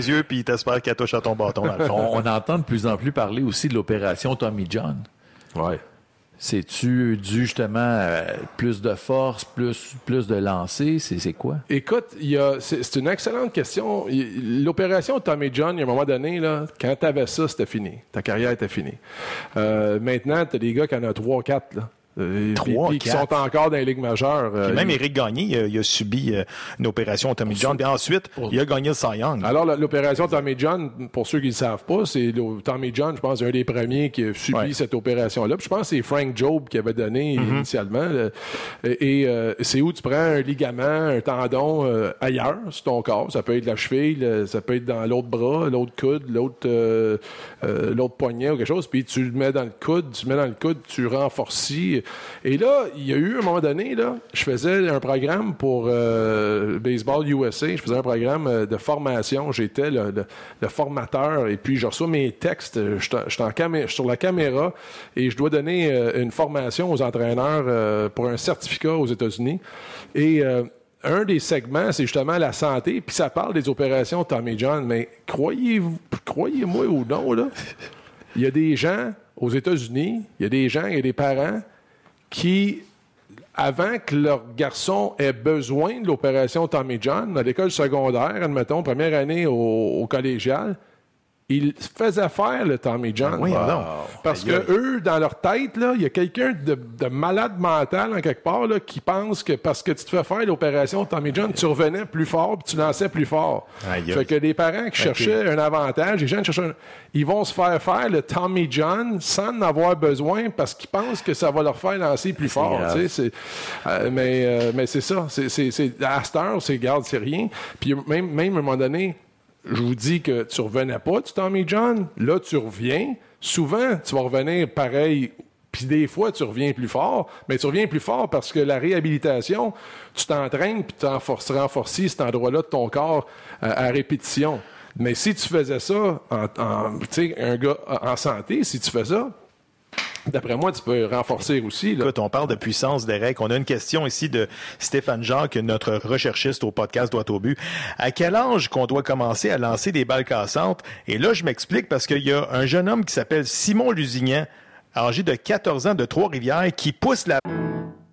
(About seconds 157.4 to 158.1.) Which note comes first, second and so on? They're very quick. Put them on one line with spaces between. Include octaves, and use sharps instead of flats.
F#2 E3 A3 D#3 B2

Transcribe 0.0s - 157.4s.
yeux puis t'espères qu'elle touche à ton bâton dans le fond. on, on entend de plus en plus parler aussi de l'opération Tommy John. Ouais. C'est-tu dû justement à plus de force, plus, plus de lancer? C'est, quoi? Écoute, il y a, c'est, une excellente question. L'opération Tommy John, il y a un moment donné, là, quand t'avais ça, c'était fini. Ta carrière était finie. Euh, maintenant, t'as des gars qui en ont 3 quatre là. Euh, Trois, qui sont encore dans les ligues majeures. Euh, Puis même Éric Gagné, il a, il a subi euh, une opération Tommy John. Puis ensuite, il a gagné le Cy Young. Alors, l'opération Tommy John, pour ceux qui ne le savent pas, c'est Tommy John, je pense, un des premiers qui a subi cette opération-là. Je pense que c'est Frank Job qui avait donné Mhm. initialement. Et, euh, c'est où tu prends un ligament, un tendon euh, ailleurs sur ton corps. Ça peut être la cheville, le- ça peut être dans l'autre bras, l'autre coude, l'autre euh, l'autre poignet ou quelque chose. Puis tu le mets dans le coude, tu le mets dans le coude, tu renforcis. Et là, il y a eu un moment donné, là, je faisais un programme pour euh, Baseball USA. Je faisais un programme euh, de formation. J'étais le, formateur et puis je reçois mes textes. Je suis sur la caméra et je dois donner euh, une formation aux entraîneurs pour un certificat aux États-Unis. Et un des segments, c'est justement la santé, puis ça parle des opérations Tommy John. Mais croyez-vous, croyez-moi ou non, là, il y a des gens aux États-Unis, il y a des gens, il y a des parents qui, avant que leur garçon ait besoin de l'opération Tommy John, à l'école secondaire, admettons, première année au, au collégial, ils faisaient faire le Tommy John. Oui, non. Parce Aïe, que eux, dans leur tête, là, il y a quelqu'un de, de malade mental en quelque part là, qui pense que parce que tu te fais faire l'opération Tommy John, tu revenais plus fort puis tu lançais plus fort. Aïe. Fait que des parents qui cherchaient un avantage, les jeunes cherchaient un- ils vont se faire faire le Tommy John sans en avoir besoin parce qu'ils pensent que ça va leur faire lancer plus fort. grave. tu sais, c'est- euh, mais euh, mais c'est ça. C'est, c'est, c'est, à cette heure, c'est, garde, c'est rien. Puis même, même à un moment donné, je vous dis que tu revenais pas du Tommy John. Là, tu reviens. Souvent, tu vas revenir pareil. Puis des fois, tu reviens plus fort, mais tu reviens plus fort parce que la réhabilitation, tu t'entraînes puis tu renforces, cet endroit-là de ton corps euh, à répétition. Mais si tu faisais ça, en, en- tu un gars en santé, si tu fais ça, d'après moi, tu peux renforcer aussi. Là. Écoute, on parle de puissance règles. On a une question ici de Stéphane Jacques, notre recherchiste au podcast Droit au but. À quel âge qu'on doit commencer à lancer des balles cassantes? Et là, je m'explique parce qu'il y a un jeune homme qui s'appelle Simon Lusignan, âgé de 14 ans de Trois-Rivières, qui pousse la